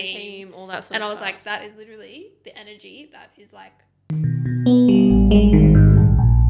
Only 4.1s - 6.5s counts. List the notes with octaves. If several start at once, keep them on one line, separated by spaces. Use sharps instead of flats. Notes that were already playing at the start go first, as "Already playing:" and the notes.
Already playing: D#3
B2
B2
B3
G3
A1
G#3
D#3
G#2
A#1
A#1